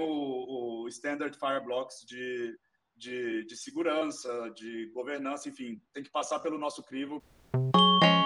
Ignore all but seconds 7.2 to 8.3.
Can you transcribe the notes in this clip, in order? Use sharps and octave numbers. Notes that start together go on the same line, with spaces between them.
C3
F#3 G#4 C#6 G7
F3 G#3 C#4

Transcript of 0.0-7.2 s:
o, o standard Fireblocks de, de, de, segurança, de governança, enfim, tem que passar pelo nosso crivo